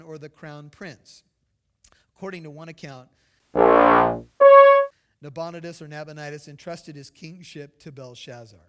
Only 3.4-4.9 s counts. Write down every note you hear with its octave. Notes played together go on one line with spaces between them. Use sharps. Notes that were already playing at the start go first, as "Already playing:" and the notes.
A#1
C#5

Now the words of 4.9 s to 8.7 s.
Nabonidus or Nabonidus entrusted his kingship to Belshazzar.